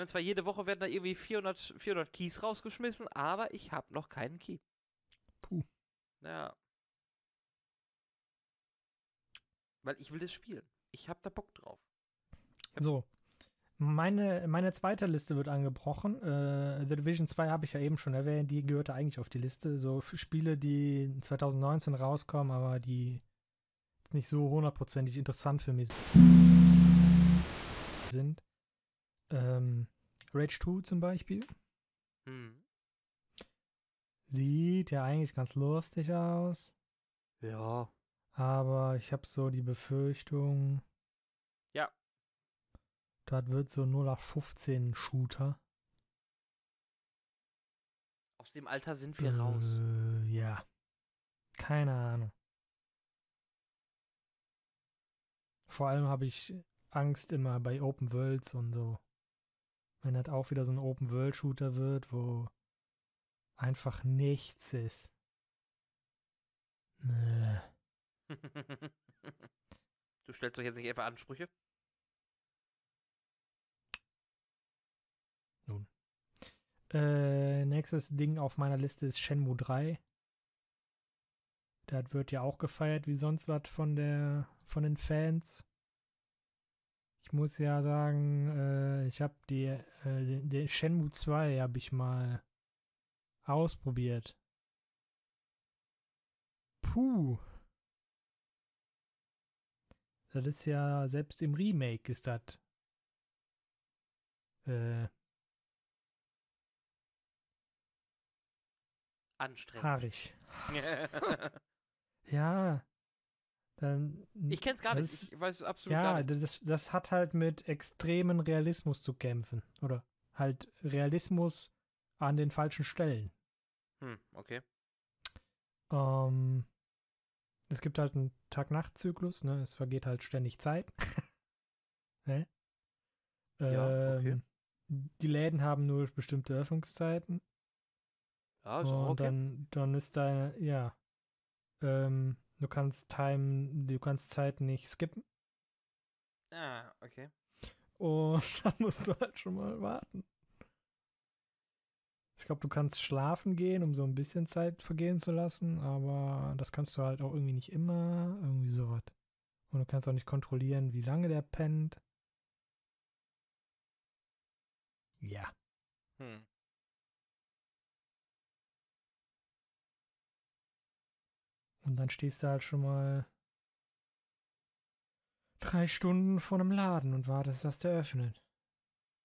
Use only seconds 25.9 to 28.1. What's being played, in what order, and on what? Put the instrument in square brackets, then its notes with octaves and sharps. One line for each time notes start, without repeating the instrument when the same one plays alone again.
[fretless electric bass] D2 F3 A#3 B3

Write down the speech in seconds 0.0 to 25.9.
wenn zwar jede Woche werden da irgendwie 400, 400 Keys rausgeschmissen, aber ich habe noch keinen Key. Puh. Ja. Weil ich will das spielen. Ich habe da Bock drauf. So. Meine, meine zweite Liste wird angebrochen. Äh, The Division 2 habe ich ja eben schon erwähnt, die gehörte eigentlich auf die Liste. So für Spiele, die 2019 rauskommen, aber die nicht so hundertprozentig interessant für mich